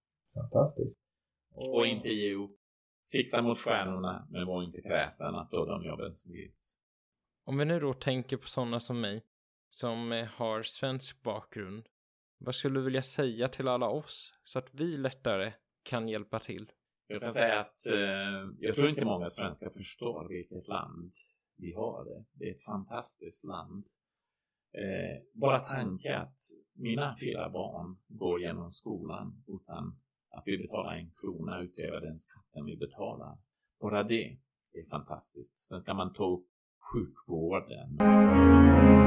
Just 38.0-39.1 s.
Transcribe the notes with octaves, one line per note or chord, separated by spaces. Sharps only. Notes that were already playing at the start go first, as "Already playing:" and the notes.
Already playing: G#3 C4
E2 C#3 A#3 C#4
G#3 C4